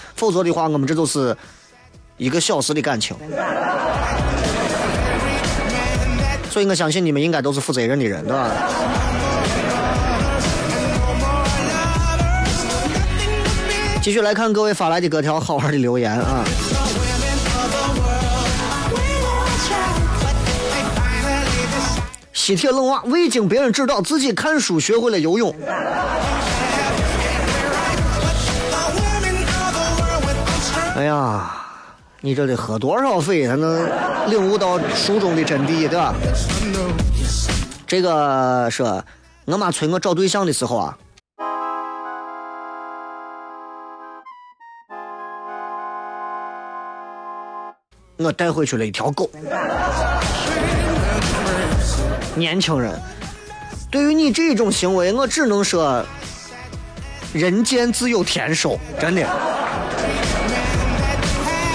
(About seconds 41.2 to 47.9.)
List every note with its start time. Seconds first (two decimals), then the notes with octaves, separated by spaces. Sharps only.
41.39 C4 E4 G#4 D#5
41.61 E5
41.83 E5
42.05 F#5
42.26 F5
44.02 G5
44.25 C6
44.31 B5
44.60 A#5
44.89 G#3 C4 F4 G#4 A5
45.18 G#5
45.48 F#5
45.77 F#5